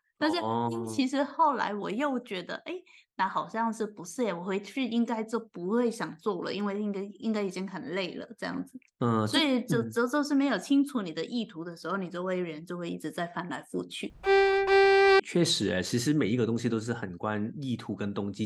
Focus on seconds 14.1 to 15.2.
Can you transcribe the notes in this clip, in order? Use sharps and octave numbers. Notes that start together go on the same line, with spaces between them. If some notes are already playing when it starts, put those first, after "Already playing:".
G4
G4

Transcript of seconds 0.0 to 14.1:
但是其实后来我又觉得，哎，那好像是不是？哎，我回去应该就不会想做了，因为应该应该已经很累了，这样子。嗯，所以就就就是没有清楚你的意图的时候，你就会人就会一直在翻来覆去。